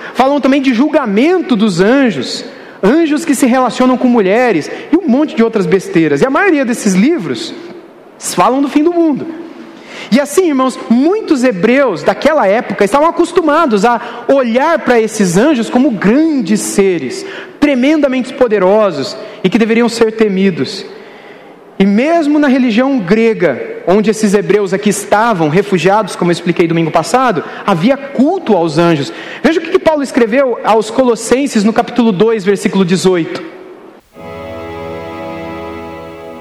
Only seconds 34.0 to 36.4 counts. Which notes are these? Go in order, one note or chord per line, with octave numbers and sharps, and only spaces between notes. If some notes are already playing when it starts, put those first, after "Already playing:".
E2 G2 B3 E4 G#4 C#5